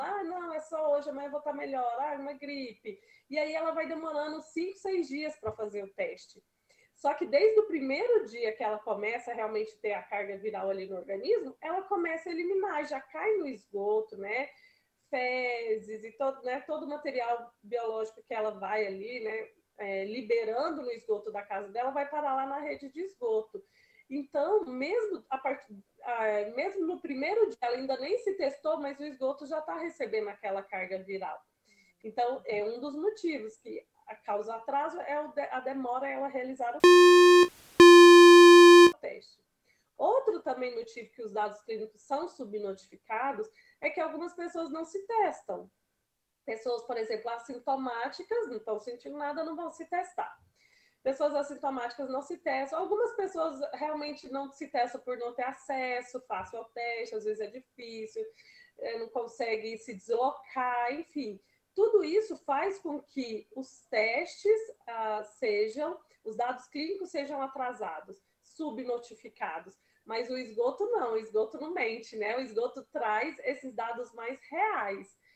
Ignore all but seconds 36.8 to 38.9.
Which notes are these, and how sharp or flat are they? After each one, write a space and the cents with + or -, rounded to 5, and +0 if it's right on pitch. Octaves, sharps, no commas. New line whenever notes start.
F4 +30
F4 -5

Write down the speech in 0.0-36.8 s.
Ah, não, é só hoje, amanhã eu vou estar melhor. Ah, é uma gripe. E aí ela vai demorando cinco, seis dias para fazer o teste. Só que desde o primeiro dia que ela começa a realmente ter a carga viral ali no organismo, ela começa a eliminar, já cai no esgoto, né? fezes e todo, né, todo o material biológico que ela vai ali, né, é, liberando no esgoto da casa dela, vai parar lá na rede de esgoto. Então, mesmo, a mesmo no primeiro dia, ela ainda nem se testou, mas o esgoto já está recebendo aquela carga viral. Então, é um dos motivos que a causa atraso é a demora ela realizar o